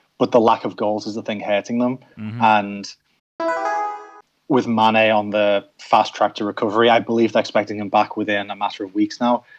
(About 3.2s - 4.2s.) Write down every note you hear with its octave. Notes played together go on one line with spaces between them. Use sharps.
E4
B4
G4
G#4